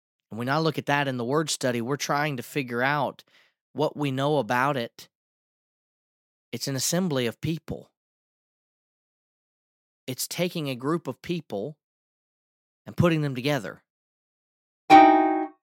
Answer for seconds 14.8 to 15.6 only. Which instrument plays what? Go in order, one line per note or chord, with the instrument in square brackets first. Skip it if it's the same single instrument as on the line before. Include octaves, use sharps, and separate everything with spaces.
[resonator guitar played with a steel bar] D#4 E4 F#4 G5 G#5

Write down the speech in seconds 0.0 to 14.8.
And when I look at that in the word study, we're trying to figure out what we know about it. It's an assembly of people. It's taking a group of people and putting them together.